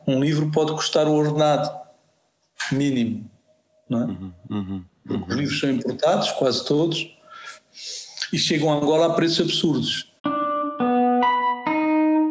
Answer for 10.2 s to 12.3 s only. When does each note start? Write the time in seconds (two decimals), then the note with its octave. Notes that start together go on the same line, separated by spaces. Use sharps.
10.26 D4
10.80 B3
11.23 B5
11.67 D#4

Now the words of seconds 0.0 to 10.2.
Um livro pode custar o ordenado mínimo não é? Uhum, uhum, uhum. Os livros são importados, quase todos, e chegam a Angola a preços absurdos.